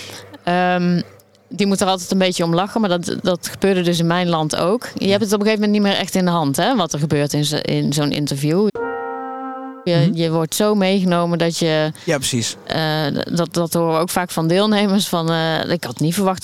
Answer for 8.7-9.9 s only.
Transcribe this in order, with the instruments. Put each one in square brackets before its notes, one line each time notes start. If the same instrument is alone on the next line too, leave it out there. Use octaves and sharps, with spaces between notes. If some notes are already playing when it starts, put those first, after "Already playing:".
[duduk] C4 [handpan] A#4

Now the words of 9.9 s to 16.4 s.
Je, Mhm. je wordt zo meegenomen dat je, ja precies. eh, dat, dat horen we ook vaak van deelnemers, van eh, ik had niet verwacht